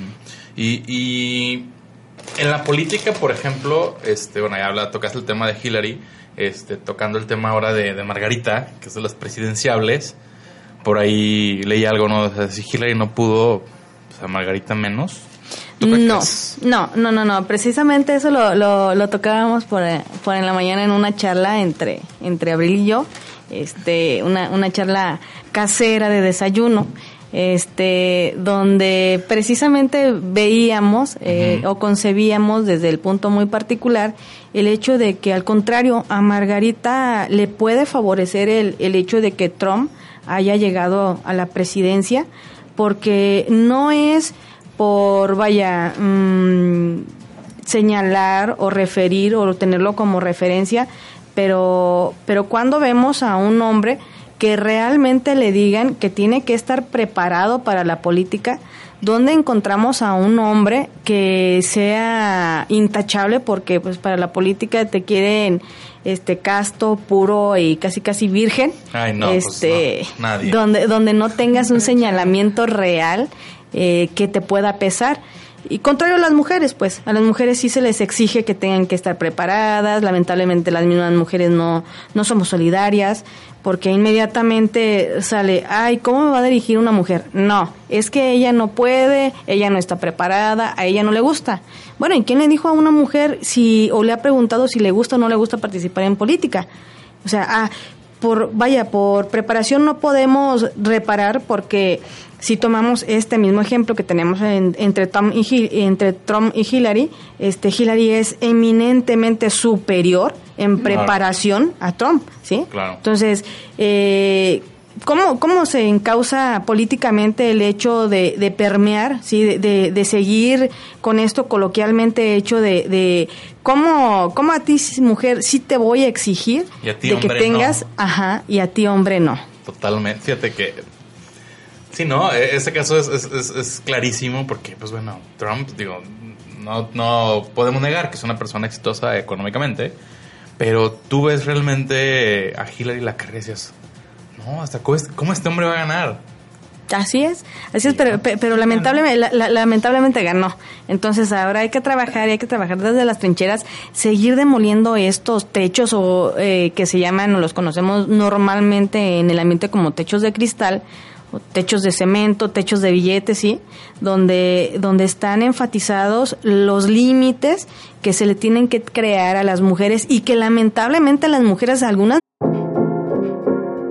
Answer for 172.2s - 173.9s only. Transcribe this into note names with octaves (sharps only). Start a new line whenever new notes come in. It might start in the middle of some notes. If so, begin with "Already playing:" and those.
C#3 E3 A3 C4 F4
C#3 E3 A3 C4 F4
G3 C4 F4 A#4 C#5
G3 C4 F4 A#4 C#5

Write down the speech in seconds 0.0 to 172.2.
Y, y en la política, por ejemplo, este, bueno, ya habla, tocaste el tema de Hillary, este, tocando el tema ahora de, de Margarita, que es de las presidenciables. Por ahí leí algo, ¿no? O sea, si Hillary no pudo, o sea, Margarita menos. ¿Tú qué No, no, no, no, no. Precisamente eso lo, lo, lo tocábamos por, eh, por en la mañana en una charla entre, entre Abril y yo, este, una, una charla casera de desayuno, este, donde precisamente veíamos eh, o concebíamos desde el punto muy particular el hecho de que al contrario a Margarita le puede favorecer el, el hecho de que Trump haya llegado a la presidencia porque no es por, vaya, mm, señalar o referir o tenerlo como referencia, pero, pero cuando vemos a un hombre que realmente le digan que tiene que estar preparado para la política, ¿dónde encontramos a un hombre que sea intachable? Porque pues para la política te quieren este casto, puro y casi casi virgen. Ay, no, pues, este, no, nadie. donde donde no tengas un señalamiento real eh, que te pueda pesar. Y contrario a las mujeres, pues a las mujeres sí se les exige que tengan que estar preparadas, lamentablemente las mismas mujeres no, no somos solidarias, porque inmediatamente sale, ay, ¿cómo me va a dirigir una mujer? No, es que ella no puede, ella no está preparada, a ella no le gusta. Bueno, ¿y quién le dijo a una mujer si, o le ha preguntado si le gusta o no le gusta participar en política? O sea, ah, por, vaya, por preparación no podemos reparar porque si tomamos este mismo ejemplo que tenemos en- entre, Tom y, entre Trump y Hillary, este Hillary es eminentemente superior en preparación a Trump, ¿sí? Claro. Entonces, eh, ¿cómo, ¿cómo se encausa políticamente el hecho de, de permear, ¿sí? De, de- de seguir con esto coloquialmente hecho de cómo, cómo a ti, mujer, sí te voy a exigir Y a ti, de que tengas, no. ajá, y a ti, hombre, no. Totalmente. Fíjate que. Sí, no, e- ese caso es, es, es- es clarísimo porque, pues bueno, Trump, digo, no, no podemos negar que es una persona exitosa económicamente, pero tú ves realmente a Hillary la carrera y dices, no, hasta cómo este hombre va a ganar. Así es, así es, pero, pe- pero lamentablemente, la- la- lamentablemente ganó. Entonces ahora hay que trabajar y hay que trabajar desde las trincheras, seguir demoliendo estos techos o eh, que se llaman o los conocemos normalmente en el ambiente como techos de cristal o techos de cemento, techos de billetes, sí, donde donde están enfatizados los límites que se le tienen que crear a las mujeres y que lamentablemente las mujeres algunas